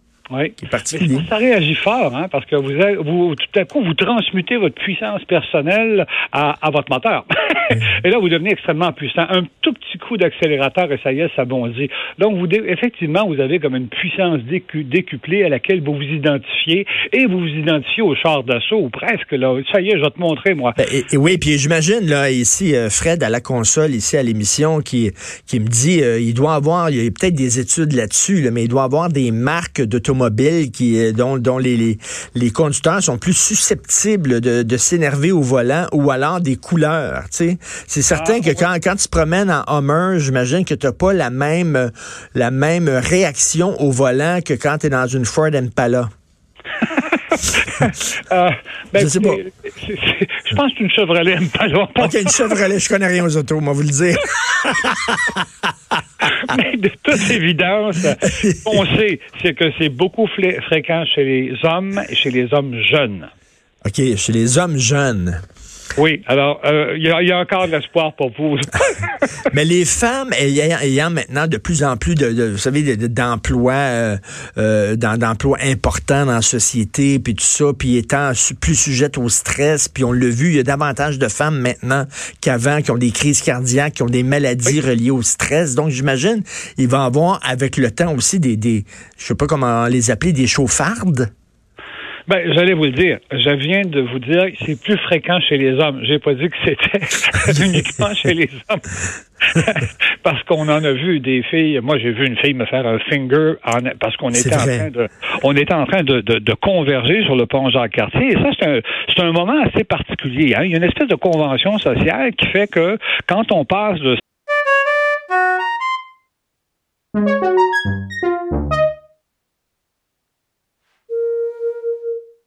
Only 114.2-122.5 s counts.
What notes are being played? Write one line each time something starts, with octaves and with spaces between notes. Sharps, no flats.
D5
C#5
D5
F#4
A#5
C6
G#3
C#5
F#4
A#5
G#6
G2
A#6
F4
D2
D#5
A#4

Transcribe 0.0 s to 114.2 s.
Oui. Ça réagit fort, hein, parce que vous, vous, tout à coup, vous transmutez votre puissance personnelle à, à votre moteur. et là, vous devenez extrêmement puissant. Un tout petit coup d'accélérateur et ça y est, ça bondit. Donc, vous, effectivement, vous avez comme une puissance décuplée à laquelle vous vous identifiez et vous vous identifiez au char d'assaut ou presque. Là. Ça y est, je vais te montrer, moi. Ben, et, oui, puis j'imagine, là, ici, euh, Fred, à la console, ici, à l'émission, qui, qui me dit, euh, il doit avoir, il y a peut-être des études là-dessus, mais il doit avoir des marques d'automobiles qui, euh, dont, dont les, les, conducteurs sont plus susceptibles de, de s'énerver au volant ou alors des couleurs. C'est certain que ah, quand, quand tu te promènes en Hummer, j'imagine que tu n'as pas la même, la même réaction au volant que quand tu es dans une Ford Impala. euh, ben, je sais pas. je pense que c'est une Chevrolet Impala. OK, une Chevrolet, je connais rien aux autos, moi vous le dire. Mais de toute évidence, on sait, c'est que c'est beaucoup fréquent chez les hommes et chez les hommes jeunes. OK, chez les hommes jeunes. Oui, alors euh, il y, a encore de l'espoir pour vous. Mais les femmes ayant, maintenant de plus en plus de, vous savez d'emplois euh, euh, d'emplois importants dans la société puis tout ça puis étant plus sujettes au stress puis on l'a vu il y a davantage de femmes maintenant qu'avant qui ont des crises cardiaques qui ont des maladies reliées au stress. Donc j'imagine il va y avoir avec le temps aussi des des je sais pas comment les appeler des chauffardes Ben, j'allais vous le dire. Je viens de vous dire que c'est plus fréquent chez les hommes. J'ai pas dit que c'était uniquement chez les hommes. parce qu'on en a vu des filles. Moi, j'ai vu une fille me faire un finger en, parce qu'on était, en train de, on était en train de, de, de, converger sur le pont Jacques-Cartier. Et ça, c'est un, c'est un moment assez particulier. Hein. Il y a une espèce de convention sociale qui fait que quand on passe de